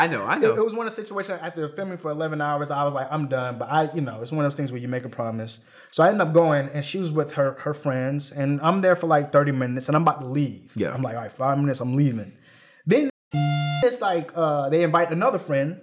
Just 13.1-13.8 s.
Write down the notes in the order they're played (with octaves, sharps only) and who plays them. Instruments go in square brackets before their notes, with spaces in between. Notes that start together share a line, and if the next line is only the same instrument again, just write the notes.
[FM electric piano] D3 [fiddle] F5